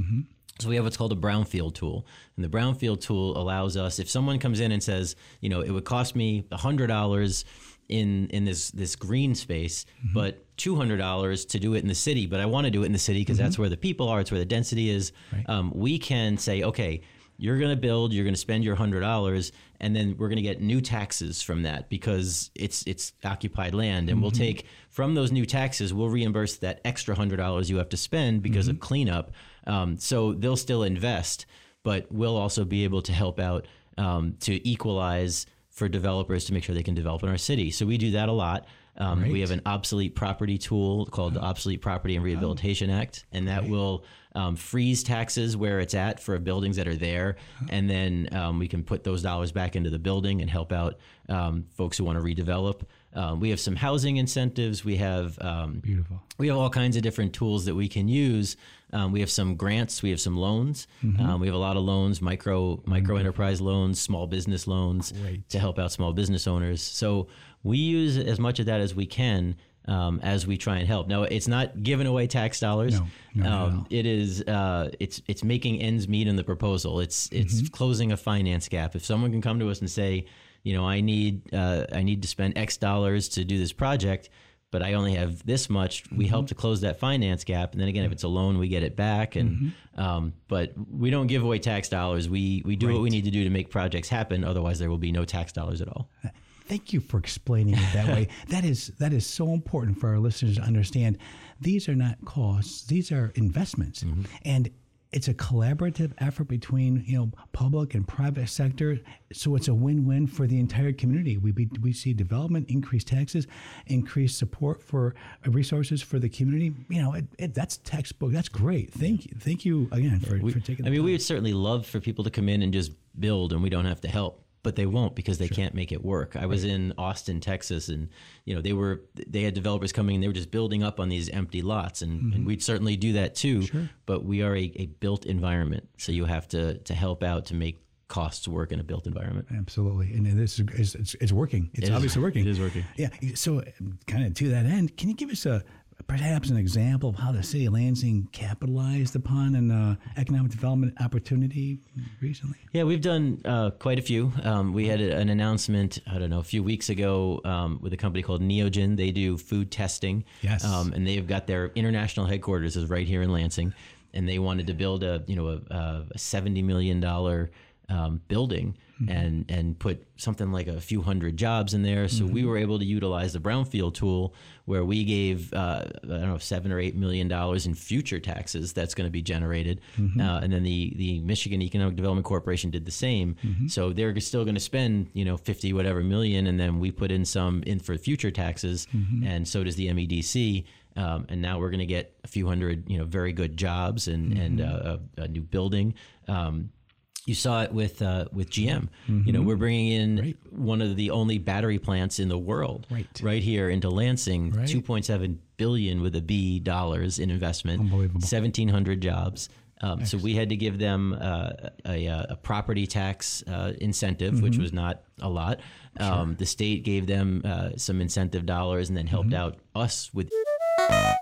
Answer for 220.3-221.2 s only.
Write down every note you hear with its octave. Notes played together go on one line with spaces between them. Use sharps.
A4
D5
E5
F#4
G#1 D#5
F#5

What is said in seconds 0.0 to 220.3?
Mm-hmm. So we have what's called a brownfield tool, and the brownfield tool allows us if someone comes in and says, you know, it would cost me hundred dollars in in this this green space, mm-hmm. but two hundred dollars to do it in the city. But I want to do it in the city because mm-hmm. that's where the people are. It's where the density is. Right. Um, we can say, okay, you're going to build, you're going to spend your hundred dollars, and then we're going to get new taxes from that because it's it's occupied land, and mm-hmm. we'll take from those new taxes, we'll reimburse that extra hundred dollars you have to spend because mm-hmm. of cleanup. Um, so they'll still invest, but we'll also be able to help out um, to equalize for developers to make sure they can develop in our city. So we do that a lot. Um, we have an obsolete property tool called the Obsolete Property and Rehabilitation. Act, and that right. will um, freeze taxes where it's at for buildings that are there, and then um, we can put those dollars back into the building and help out um, folks who want to redevelop. Um, we have some housing incentives. We have um, beautiful. We have all kinds of different tools that we can use. Um, we have some grants. We have some loans. Mm-hmm. we have a lot of loans, micro micro enterprise loans, small business loans Great. to help out small business owners. So we use as much of that as we can um, as we try and help. Now, it's not giving away tax dollars. No, no, um, no. It is. Uh, it's it's making ends meet in the proposal. It's it's mm-hmm. closing a finance gap. If someone can come to us and say, you know, I need uh, I need to spend X dollars to do this project. But I only have this much. We mm-hmm. help to close that finance gap, and then again, if it's a loan, we get it back. And mm-hmm. um, but we don't give away tax dollars. We we do right. what we need to do to make projects happen. Otherwise, there will be no tax dollars at all. Thank you for explaining it that way. that is that is so important for our listeners to understand. These are not costs; these are investments, mm-hmm. and it's a collaborative effort between you know public and private sector. So it's a win-win for the entire community. We be, we see development, increased taxes, increased support for uh, resources for the community. You know, it, it, that's textbook. That's great. Thank you. Thank you again for, we, for taking. I mean, time. we would certainly love for people to come in and just build, and we don't have to help but they won't because they sure. can't make it work. I was in Austin, Texas, and you know they were they had developers coming and they were just building up on these empty lots, and, mm-hmm. and we'd certainly do that too. Sure. But we are a, a built environment, so you have to to help out to make costs work in a built environment. Absolutely, and this is it's, it's working. It's it obviously is, working. It is working. Yeah. So, kind of to that end, can you give us a perhaps an example of how the city of Lansing capitalized upon an uh, economic development opportunity recently? Yeah, we've done uh, quite a few. Um, we had an announcement, I don't know, a few weeks ago um, with a company called Neogen. They do food testing. Yes. Um, and they've got their international headquarters is right here in Lansing. And they wanted to build a, you know, a, a $70 million um, building and and put something like a few hundred jobs in there. So we were able to utilize the brownfield tool where we gave uh, I don't know seven or eight million dollars in future taxes that's going to be generated, uh, and then the the Michigan Economic Development Corporation did the same. So they're still going to spend you know fifty whatever million, and then we put in some in for future taxes, and so does the MEDC. Um, and now we're going to get a few hundred, you know, very good jobs and and uh, a, a new building. Um, you saw it with uh, with GM. You know, we're bringing in one of the only battery plants in the world, Right. here into Lansing. Right. Two point seven billion with a B dollars in investment. Unbelievable. Seventeen hundred jobs. Um, so we had to give them uh, a, a property tax uh, incentive, which Mm-hmm. was not a lot. Um, the state gave them uh, some incentive dollars and then helped out us with